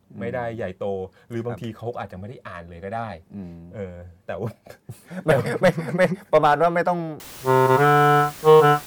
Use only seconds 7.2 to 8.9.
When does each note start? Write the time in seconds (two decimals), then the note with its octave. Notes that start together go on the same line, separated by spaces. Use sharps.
7.43 C3
7.67 C3
7.77 D3
8.45 D#3
8.62 D3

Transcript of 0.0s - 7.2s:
ไม่ได้ใหญ่โตหรือบางทีเขาอาจจะไม่ได้อ่านเลยก็ได้อืมเออ แต่ว่าไม่ไม่ไม่ประมาณว่าไม่ต้อง